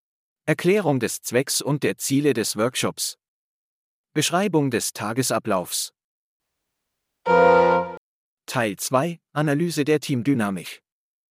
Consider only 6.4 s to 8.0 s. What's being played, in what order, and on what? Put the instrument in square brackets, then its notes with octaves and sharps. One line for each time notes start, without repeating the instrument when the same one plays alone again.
[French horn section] F2 F3 B4 [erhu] A#4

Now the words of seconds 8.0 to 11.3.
Teil 2 Analyse der Teamdynamik.